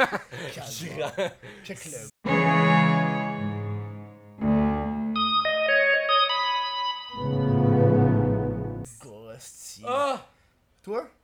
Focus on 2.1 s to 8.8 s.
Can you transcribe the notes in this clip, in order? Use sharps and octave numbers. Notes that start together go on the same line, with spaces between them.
C#3 E3 G#3 G#4 C#5
G#2
D2
D#6
D#5
C#5
D#6
B5
A1 G#2 C#3 F3 A3 B3